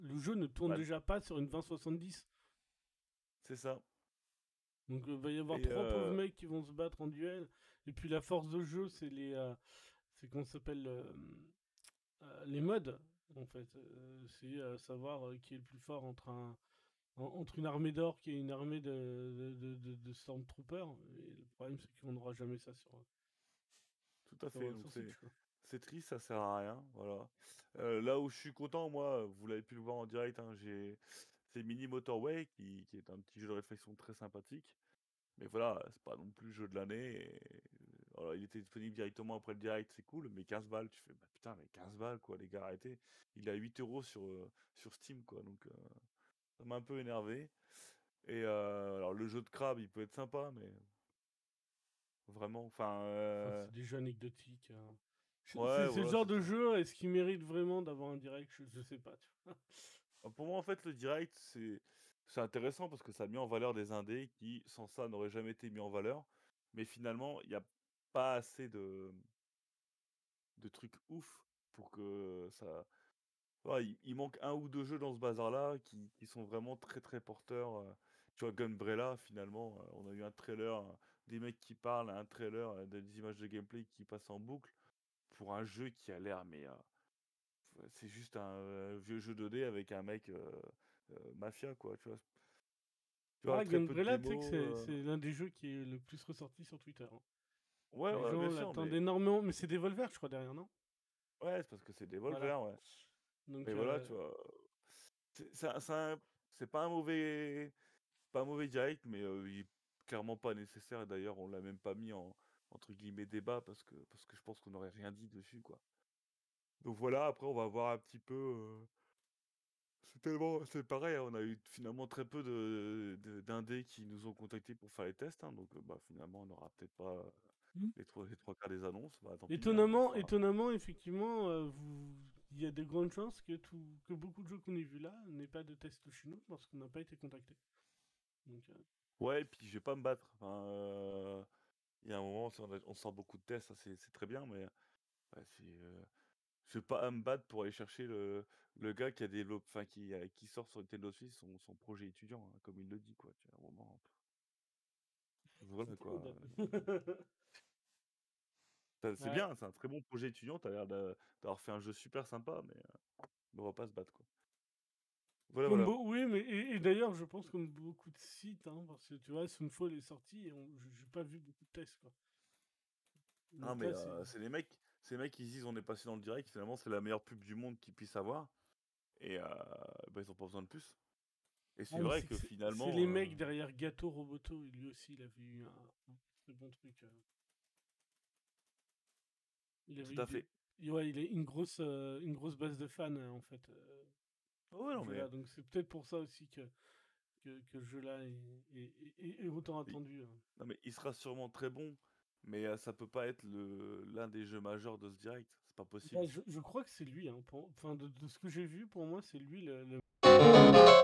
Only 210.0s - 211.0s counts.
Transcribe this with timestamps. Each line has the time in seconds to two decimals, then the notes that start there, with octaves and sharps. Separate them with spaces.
210.23 G2 C4 F#4
210.39 A#2 D3
210.53 C#2 D3 G#3 B3
210.73 F3 G#3 G4
210.86 C5 C#5 E5 F#5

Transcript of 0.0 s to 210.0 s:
Le jeu ne tourne Bah, déjà pas sur une 2070. C'est ça. Donc il va y avoir Et, trois pauvres mecs qui vont se battre en duel. Et puis la force de jeu, c'est les. euh, c'est qu'on s'appelle. les modes, en fait. Euh, c'est euh, savoir euh, qui est le plus fort entre un. en- entre une armée d'or et une armée de, de, de, de- de Stormtroopers. Et le problème, c'est qu'on n'aura jamais ça sur, Tout à fait. c'est triste, ça sert à rien. Voilà. Euh, là où je suis content, moi, vous l'avez pu le voir en direct, hein, j'ai c'est Mini Motorway qui, qui est un petit jeu de réflexion très sympathique. Mais voilà, c'est pas non plus le jeu de l'année. et, alors, il était disponible directement après le direct, c'est cool, mais 15 balles, tu fais, bah, putain, mais 15 balles, quoi, les gars, arrêtez. Il est à 8 euros sur, euh, sur Steam, quoi, donc euh, ça m'a un peu énervé. Et euh, alors, le jeu de crabe, il peut être sympa, mais vraiment, enfin. C'est des jeux anecdotiques. hein. Ouais, c'est c'est le voilà, genre de jeu, est-ce qu'il mérite vraiment d'avoir un direct? Je, je sais pas. tu vois. Ah, Pour moi, en fait, le direct, c'est c'est intéressant parce que ça a mis en valeur des indés qui, sans ça, n'auraient jamais été mis en valeur. Mais finalement, il n'y a pas assez de, de trucs ouf pour que ça. Ouais, il, il manque un ou deux jeux dans ce bazar-là qui, qui sont vraiment très très porteurs. Tu vois, Gunbrella, finalement, on a eu un trailer, des mecs qui parlent, un trailer, des images de gameplay qui passent en boucle pour un jeu qui a l'air, mais euh, C'est juste un euh, vieux jeu 2D avec un mec euh, mafia, quoi. Tu vois, tu vois Ah, Gunbrella, tu sais que c'est l'un des jeux qui est le plus ressorti sur Twitter. hein. Ouais, Les ouais, gens mais énormément, mais c'est Devolver, je crois, derrière, non? Ouais, c'est parce que c'est des Voilà. Devolver, ouais. Donc, Mais voilà, euh, tu vois, c'est pas un mauvais, pas un mauvais direct, mais euh, il est clairement pas nécessaire. Et d'ailleurs, on l'a même pas mis en entre guillemets débat parce que parce que je pense qu'on n'aurait rien dit dessus, quoi. Donc voilà, après, on va voir un petit peu. euh, C'est tellement, c'est pareil, hein, on a eu finalement très peu de, d'indés qui nous ont contactés pour faire les tests, hein, donc bah, finalement on n'aura peut-être pas Hmm. les, trois, les trois quarts des annonces, bah, tant pis, hein, on Étonnamment, étonnamment, effectivement, euh, vous... il y a de grandes chances que, tout... que beaucoup de jeux qu'on ait vus là n'aient pas de test chez nous parce qu'on n'a pas été contacté. Donc, euh, Ouais, et puis je vais pas me battre. Enfin, euh, il y a un moment, on, a- on sort beaucoup de tests, c'est très bien, mais ouais, c'est, euh, je vais pas me battre pour aller chercher le, le gars qui a développé, enfin qui, qui sort sur Nintendo Switch son, son projet étudiant, hein, comme il le dit, quoi. Tu vois, un moment, voilà quoi. C'est Ouais. bien, c'est un très bon projet étudiant. T'as l'air d'a- d'avoir fait un jeu super sympa, mais euh, on va pas se battre quoi. Voilà, Comme voilà. beau- Oui, mais et, et d'ailleurs, je pense comme beaucoup de sites, hein, parce que tu vois, Sunfall est sorti et on... j'ai pas vu beaucoup de tests. Quoi. Non, Donc mais là, c'est- euh, c'est les mecs, ces mecs qui se disent on est passé dans le direct. Finalement, c'est la meilleure pub du monde qu'ils puissent avoir, et euh, bah, ils ont pas besoin de plus. Et c'est Ah, mais vrai c'est que c'est- finalement, C'est les euh, mecs derrière Gato Roboto, et lui aussi, il avait eu un, un très bon truc. euh. Il avait tout à des- fait. Et Ouais, il a une grosse, euh, une grosse base de fans, en fait. euh, Ouais, non ce mais jeu-là. Donc c'est peut-être pour ça aussi que, que, que le jeu-là est, est- est- est autant il, attendu. hein. non mais il sera sûrement très bon, mais ça peut pas être le l'un des jeux majeurs de ce direct. C'est pas Bah, possible. je, je crois que c'est lui. Hein, pour- Enfin, de, de ce que j'ai vu, pour moi, c'est lui le, le